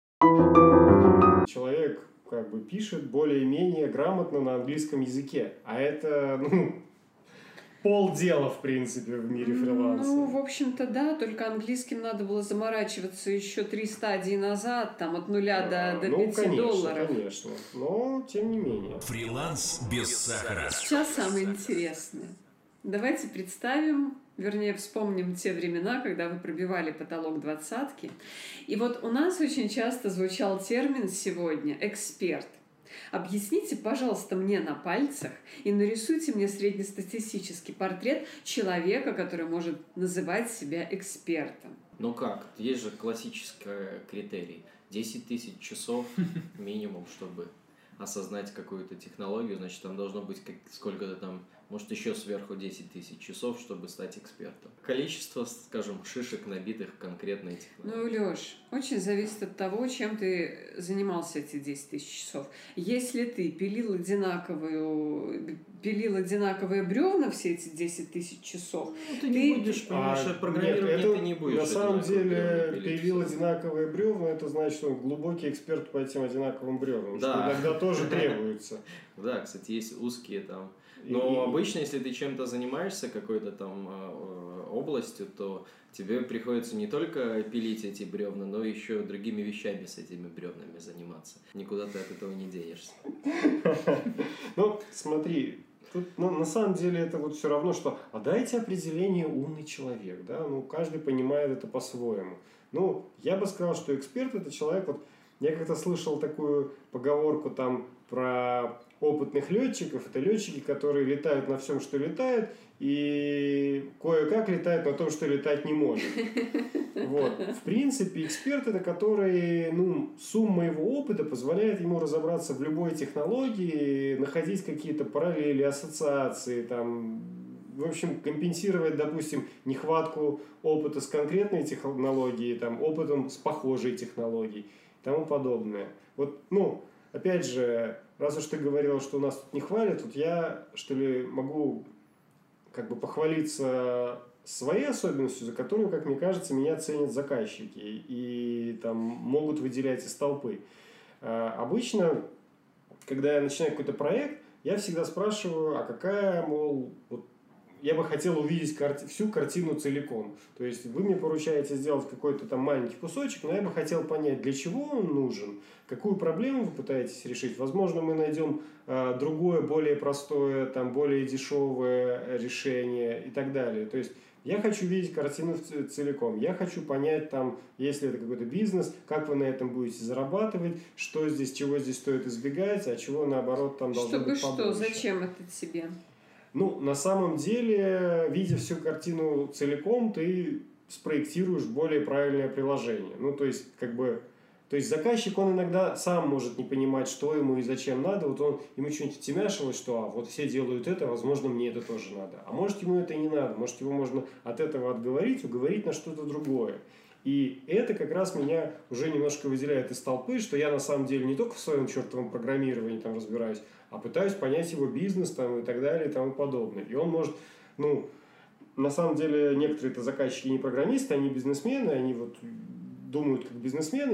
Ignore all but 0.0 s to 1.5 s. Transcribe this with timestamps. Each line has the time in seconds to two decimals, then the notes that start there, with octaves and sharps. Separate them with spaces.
0.21 E3 B5
0.39 F2
0.55 E3 D6
0.72 F2
0.88 G2
1.04 F#3
1.22 D#6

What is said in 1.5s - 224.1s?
Человек как бы пишет более-менее грамотно на английском языке. А это, ну, полдела, в принципе, в мире фриланса. Ну, в общем-то, да, только английским надо было заморачиваться еще три стадии назад, там, от нуля а, до, до ну, 5 конечно, долларов. конечно, но тем не менее. Фриланс без сахара. Сейчас самое интересное. Давайте представим вернее, вспомним те времена, когда вы пробивали потолок двадцатки. И вот у нас очень часто звучал термин сегодня «эксперт». Объясните, пожалуйста, мне на пальцах и нарисуйте мне среднестатистический портрет человека, который может называть себя экспертом. Ну как, есть же классический критерий. 10 тысяч часов минимум, чтобы осознать какую-то технологию, значит, там должно быть как, сколько-то там может еще сверху 10 тысяч часов, чтобы стать экспертом. Количество, скажем, шишек, набитых конкретной технологией. Ну, Леш, очень зависит от того, чем ты занимался эти 10 тысяч часов. Если ты пилил одинаковую, пилил одинаковые бревна все эти 10 тысяч часов, ну, ты, ты не будешь, понимаешь, а, программирование нет, это, ты не будешь. На самом деле, пилил одинаковые бревна, это значит, что он глубокий эксперт по этим одинаковым бревнам, да. что иногда тоже требуется. Да, кстати, есть узкие там но обычно, если ты чем-то занимаешься, какой-то там э, областью, то тебе приходится не только пилить эти бревна, но еще другими вещами с этими бревнами заниматься. Никуда ты от этого не денешься. Ну, смотри, Тут, ну, на самом деле это вот все равно, что а дайте определение умный человек, да, ну каждый понимает это по-своему. Ну, я бы сказал, что эксперт это человек, вот я как-то слышал такую поговорку там про опытных летчиков. Это летчики, которые летают на всем, что летает, и кое-как летают на том, что летать не может. Вот. В принципе, эксперт это который, ну, сумма его опыта позволяет ему разобраться в любой технологии, находить какие-то параллели, ассоциации, там, в общем, компенсировать, допустим, нехватку опыта с конкретной технологией, там, опытом с похожей технологией и тому подобное. Вот, ну, опять же, раз уж ты говорил, что у нас тут не хвалят, вот я, что ли, могу как бы похвалиться своей особенностью, за которую, как мне кажется, меня ценят заказчики и там могут выделять из толпы. А, обычно, когда я начинаю какой-то проект, я всегда спрашиваю, а какая, мол, вот я бы хотел увидеть карти- всю картину целиком. То есть вы мне поручаете сделать какой-то там маленький кусочек, но я бы хотел понять, для чего он нужен, какую проблему вы пытаетесь решить. Возможно, мы найдем э, другое, более простое, там, более дешевое решение и так далее. То есть я хочу видеть картину целиком. Я хочу понять, там, если это какой-то бизнес, как вы на этом будете зарабатывать, что здесь, чего здесь стоит избегать, а чего наоборот там должно Чтобы быть побольше. что, зачем это тебе? Ну, на самом деле, видя всю картину целиком, ты спроектируешь более правильное приложение. Ну, то есть, как бы, то есть заказчик, он иногда сам может не понимать, что ему и зачем надо. Вот он, ему что-нибудь втемяшилось, что а, вот все делают это, возможно, мне это тоже надо. А может, ему это не надо. Может, его можно от этого отговорить, уговорить на что-то другое. И это как раз меня уже немножко выделяет из толпы, что я на самом деле не только в своем чертовом программировании там разбираюсь, а пытаюсь понять его бизнес там, и так далее и тому подобное. И он может, ну, на самом деле некоторые это заказчики не программисты, они бизнесмены, они вот думают как бизнесмены,